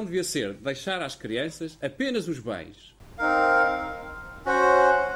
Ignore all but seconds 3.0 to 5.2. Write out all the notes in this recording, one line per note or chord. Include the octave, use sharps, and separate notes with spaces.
C4 D#4 A#4 F5
C#4 F#4 C5 F#5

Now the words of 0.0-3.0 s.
devia ser deixar às crianças apenas os bens